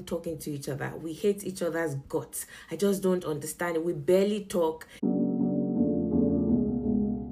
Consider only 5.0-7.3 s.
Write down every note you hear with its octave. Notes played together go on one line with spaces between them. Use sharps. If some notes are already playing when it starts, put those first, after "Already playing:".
C#3 F#3 A#3 D4
C#3 F#3 A#3 D4
E2 C#3 F3 A3 D4
E2 C#3 F3 A3 D4
C#2 B2 G#3
C#2 B2 G#3